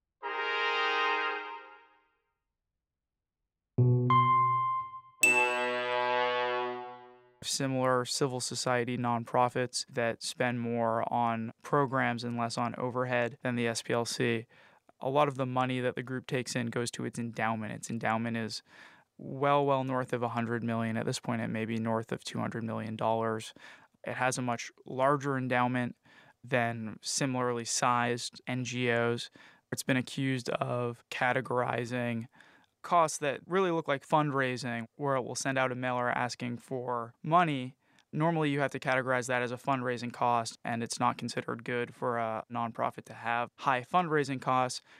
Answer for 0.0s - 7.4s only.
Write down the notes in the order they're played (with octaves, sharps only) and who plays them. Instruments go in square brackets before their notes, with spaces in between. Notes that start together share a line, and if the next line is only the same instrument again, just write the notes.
[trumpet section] D#4 G4 G#4 A#4 C5 A#5
[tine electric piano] B2
C6
[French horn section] B2 [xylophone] E7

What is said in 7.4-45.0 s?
similar civil society nonprofits that spend more on programs and less on overhead than the SPLC. A lot of the money that the group takes in goes to its endowment. Its endowment is well, well north of 100 million. At this point, it may be north of 200 million dollars. It has a much larger endowment than similarly sized NGOs. It's been accused of categorizing costs that really look like fundraising, where it will send out a mailer asking for money. Normally, you have to categorize that as a fundraising cost, and it's not considered good for a nonprofit to have high fundraising costs.